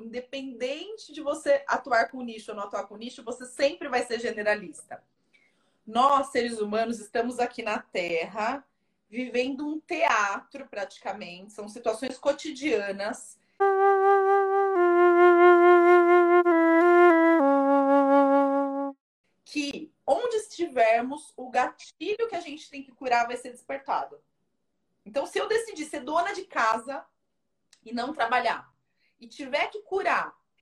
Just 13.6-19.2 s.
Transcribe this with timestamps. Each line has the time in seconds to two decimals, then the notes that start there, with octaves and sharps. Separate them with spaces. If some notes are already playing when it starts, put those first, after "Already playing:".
Already playing: G4
14.75 F4
16.44 F4
16.51 E4
16.81 F4
17.10 E4
17.40 C#4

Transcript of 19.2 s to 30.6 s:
que, onde estivermos, o gatilho que a gente tem que curar vai ser despertado. Então, se eu decidir ser dona de casa e não trabalhar, e tiver que curar